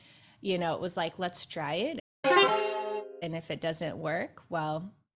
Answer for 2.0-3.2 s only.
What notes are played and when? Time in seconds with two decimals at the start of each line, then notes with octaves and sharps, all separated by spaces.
2.24 C4
2.30 F4
2.36 G4
2.42 B3
2.48 G#3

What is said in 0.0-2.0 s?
you know, it was like, let's try it.